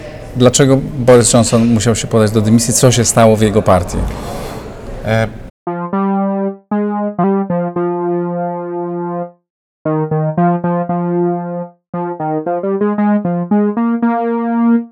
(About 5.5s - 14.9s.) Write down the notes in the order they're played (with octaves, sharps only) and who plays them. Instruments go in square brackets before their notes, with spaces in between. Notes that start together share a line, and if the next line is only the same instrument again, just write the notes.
[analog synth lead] F3
G3
G#3
F3
G3
F3
F3
D#3
D#3
F3
F3
F3
F3
D#3
F3
G3
G#3
G#3
F3
G#3
A#3
A#3